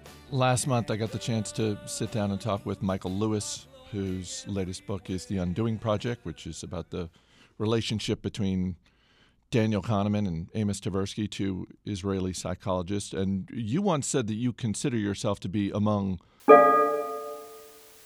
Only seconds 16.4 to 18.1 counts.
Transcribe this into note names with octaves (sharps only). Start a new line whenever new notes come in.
D4 A4 D5 F5